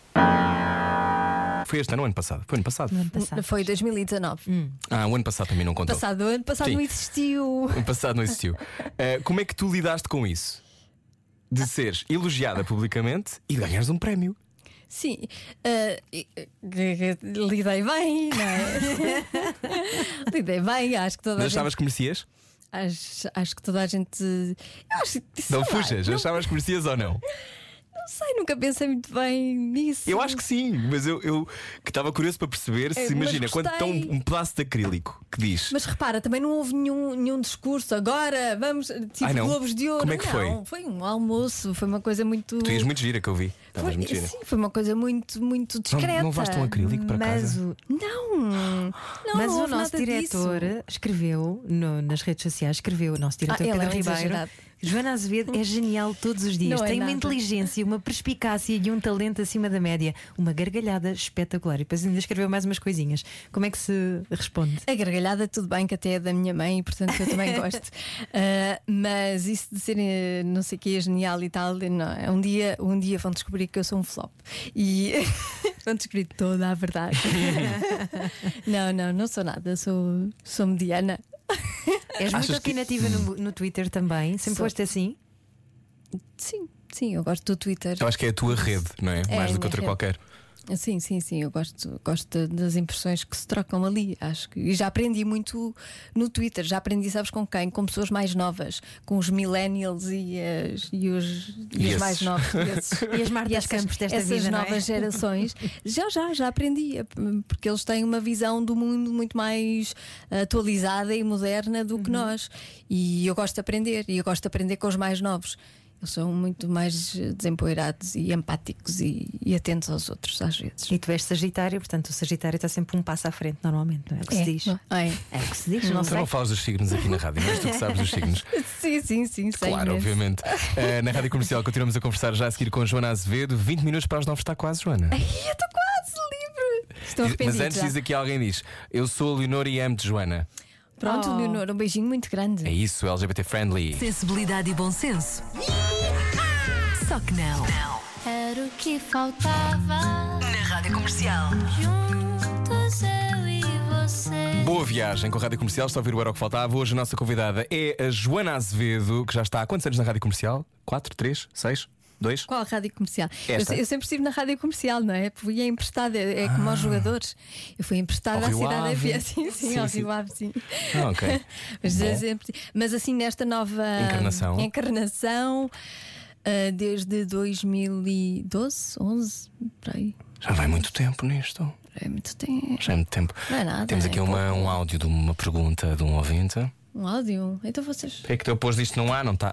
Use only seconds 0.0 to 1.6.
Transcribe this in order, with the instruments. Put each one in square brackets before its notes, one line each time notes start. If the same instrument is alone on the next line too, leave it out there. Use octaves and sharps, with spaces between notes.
[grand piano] F#1 F2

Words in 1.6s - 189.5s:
Foi este ano ou ano passado? Foi ano passado. No ano passado. Foi 2019. Ah, o ano passado também não contou. Passado ano passado Sim. não existiu. O ano passado não existiu. Eh, como é que tu lidaste com isso? De seres elogiada publicamente e ganhares um prémio. Sim, e- lidei bem, não é? lidei bem, acho que toda Mas a gente. achavas que merecias? Acho, acho que toda a gente. Eu acho Não lá, fujas, Não, achavas que merecias ou não? Não sei, nunca pensei muito bem nisso. Eu acho que sim, mas eu, eu que estava curioso para perceber se É, imagina quando está um, um pedaço de acrílico que diz. Mas repara, também não houve nenhum, nenhum discurso. Agora vamos. Tipo Ai, não? Globos de Ouro. Como é que foi? Não, foi um almoço, foi uma coisa muito. Tu ias muito gira que eu vi. Estavas foi, muito gira. sim, foi uma coisa muito, muito Não, discreta. não levaste um acrílico para Mas casa? o, Não, não, Mas não o nosso diretor disso. escreveu no- nas redes sociais, escreveu o nosso diretor Ah, ele é Pedro um Ribeiro. exagerado. Joana Azevedo é genial todos os dias. Não é Tem uma nada. inteligência, uma perspicácia e um talento acima da média. Uma gargalhada espetacular. E depois ainda escreveu mais umas coisinhas. Como é que se responde? A gargalhada, tudo bem, que até é da minha mãe, e portanto eu também gosto. Ah, mas isso de ser eh, não sei o que é genial e tal, não, é um, dia, um dia vão descobrir que eu sou um flop. E vão descobrir toda a verdade. não, não, não sou nada, sou, sou mediana. És muito Achas que- opinativa no, no Twitter também. Sempre Sou. foste assim? Sim, sim, eu gosto do Twitter. Eu acho que é a tua rede, não é? É, Mais do que minha outra rede. qualquer. Sim, sim, sim, eu gosto, gosto das impressões que se trocam ali. Acho que e já aprendi muito no Twitter, já aprendi, sabes com quem? Com pessoas mais novas, com os millennials e, as, e os, e os esses. mais novos. esses. E as essas, Campos desta essas vida, é? novas gerações. Já, já, já aprendi, é, porque eles têm uma visão do mundo muito mais atualizada e moderna do Uhum. que nós. E eu gosto de aprender, e eu gosto de aprender com os mais novos. Eles são muito mais eh, desempoeirados e empáticos e, e atentos aos outros, às vezes. E tu és Sagitário, portanto o Sagitário está sempre um passo à frente, normalmente, não é? É o que se diz. não é? É o que se diz, não Tu sei. não falas dos signos aqui na rádio, mas tu que sabes dos signos. Sim, sim, sim, Claro, obviamente. Eh, na rádio comercial continuamos a conversar já a seguir com a Joana Azevedo. 20 minutos para as 9 está quase, Joana. Ai, eu estou quase livre. Estou Mas arrependida. antes já. diz aqui alguém diz: Eu sou a Leonor e amo-te, Joana. Pronto, Oh. Leonor, um beijinho muito grande. É isso, LGBT friendly. Sensibilidade e bom senso. Só que não. Era o que faltava. Na Rádio Comercial. Juntos eu e você. Boa viagem com a Rádio Comercial, está a ouvir o Era o que Faltava. Hoje a nossa convidada é a Joana Azevedo, que já está há quantos anos na Rádio Comercial? 4, 3, 6, 2? Qual rádio comercial? Eu, eu sempre estive na rádio comercial, não é? Fui emprestada, é, é como aos jogadores. Eu fui emprestada à Cidade. FM. Sim, sim, Sim, ao. Rio Ave, sim. Ah, ok. Mas, é sempre- mas assim, nesta nova Encarnação. encarnação, ah, desde 2012, 11, por aí. Já vai muito tempo nisto. É muito tempo. Já é muito tempo. Não é nada, Temos aqui é uma- um áudio de uma pergunta de um ouvinte. Um áudio. Então vocês. É que tu pôs isto não há? Não está?